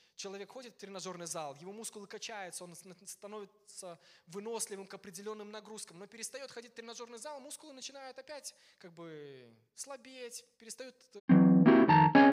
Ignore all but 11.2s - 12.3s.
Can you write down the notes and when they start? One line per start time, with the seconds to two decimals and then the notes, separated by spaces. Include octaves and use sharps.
11.29 E3 F#3 C4
11.66 A#3 C4 E4 F#4 G4
11.88 F2 D#3 A5 A#5
12.15 C4 C#4 G#4 C#5 D#5 G#5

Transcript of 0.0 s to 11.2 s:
Человек ходит в тренажерный зал, его мускулы качаются, он становится выносливым к определенным нагрузкам, но перестает ходить в тренажерный зал, мускулы начинают опять как бы слабеть, перестают